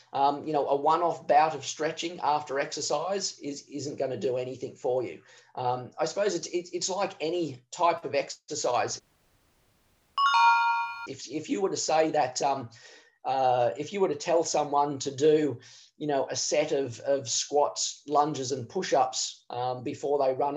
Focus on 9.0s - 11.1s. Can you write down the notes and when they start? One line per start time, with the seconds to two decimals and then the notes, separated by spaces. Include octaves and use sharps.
10.18 C#6
10.26 F6
10.34 A#5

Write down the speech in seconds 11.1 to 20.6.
If if you were to say that. Uh, if you were to tell someone to do you know, a set of, of squats, lunges, and push ups um, before they run